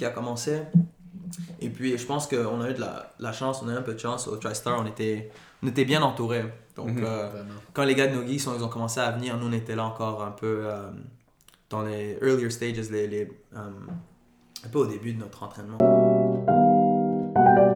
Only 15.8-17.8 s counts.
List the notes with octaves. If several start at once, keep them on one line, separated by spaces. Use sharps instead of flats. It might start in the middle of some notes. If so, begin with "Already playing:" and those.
Already playing: B2 G3 A#3 C#4 E5
D#3 G3 B3 F5
B2 G3 A#3 F#5
G5
D5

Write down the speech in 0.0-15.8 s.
qui a commencé. Et puis je pense qu'on a eu de la, la chance, on a eu un peu de chance au TriStar, on était, on était bien entourés. Donc Mhm. euh, Vraiment. quand les gars de Nogi sont, ils ont commencé à venir, nous on était là encore un peu euh, dans les earlier stages, les, les, euh, un peu au début de notre entraînement.